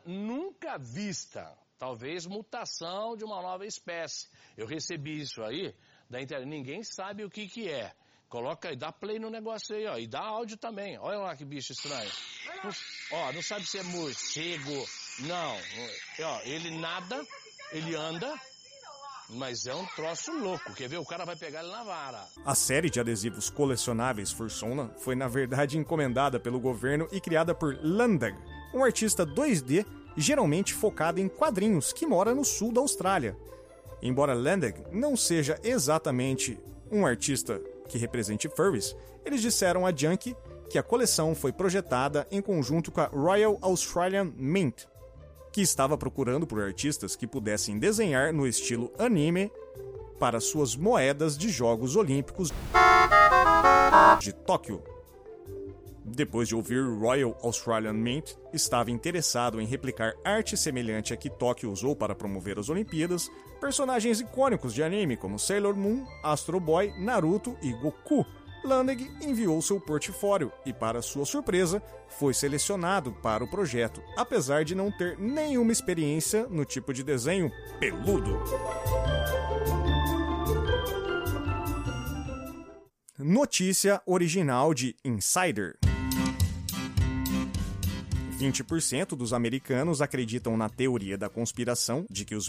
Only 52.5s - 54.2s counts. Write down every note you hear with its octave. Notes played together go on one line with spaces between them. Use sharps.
F4 F#4 A4 F5
G#4 D#5 F5
F#4 C5
E4 G#4
C#4 F#4 A4
G3 A3 D#4 E4